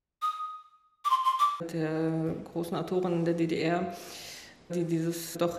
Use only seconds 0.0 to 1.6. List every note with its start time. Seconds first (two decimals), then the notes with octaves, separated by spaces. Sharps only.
0.22 D#6
1.05 D6
1.10 C6
1.24 C6
1.39 D6